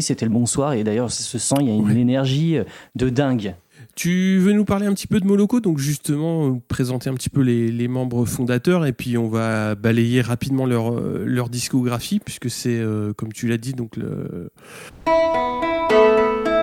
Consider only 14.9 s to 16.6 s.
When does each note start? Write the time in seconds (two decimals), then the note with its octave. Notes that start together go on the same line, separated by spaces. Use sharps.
15.06 E4
15.34 B3
15.62 E4
15.89 A3 B3 A4
16.17 B3
16.45 E4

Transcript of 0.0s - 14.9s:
C'était le bon soir. Et d'ailleurs, ça se sent. Il y a une Ouais. énergie euh, de dingue. Tu veux nous parler un petit peu de Moloko, donc justement euh, présenter un petit peu les, membres fondateurs et puis on va balayer rapidement leur, euh, leur discographie puisque c'est, euh, comme tu l'as dit, donc le,